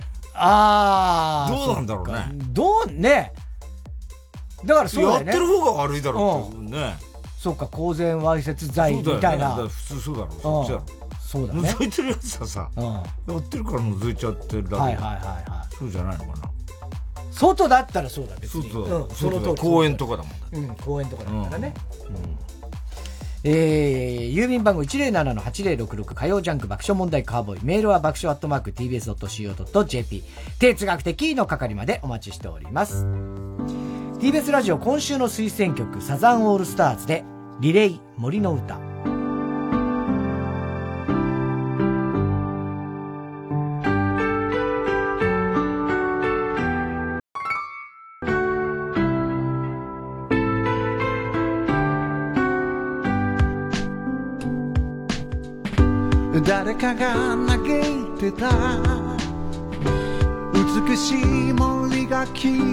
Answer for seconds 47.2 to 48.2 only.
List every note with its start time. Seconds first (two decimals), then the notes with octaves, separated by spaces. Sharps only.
47.35 C#6
47.40 C7
47.45 E6
47.50 C#7
47.55 D6